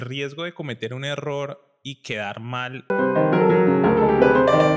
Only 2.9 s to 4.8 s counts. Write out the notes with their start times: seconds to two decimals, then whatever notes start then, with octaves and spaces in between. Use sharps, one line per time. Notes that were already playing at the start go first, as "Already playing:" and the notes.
Already playing: G3 B4
2.98 C3 C5
3.15 D#3 C5
3.32 F#3 A#4
3.40 A4
3.49 F#3 A#4
3.67 C#3
3.84 D2 A#4
3.97 A4
4.01 G#3
4.09 G4
4.18 C3 B4
4.35 C3 C5
4.47 D5
4.52 D#3
4.60 D5